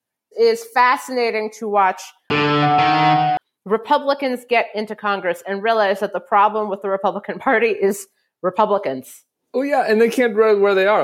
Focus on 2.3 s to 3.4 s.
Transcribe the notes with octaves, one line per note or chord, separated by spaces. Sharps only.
D3 A4
F#5
D#3
F#5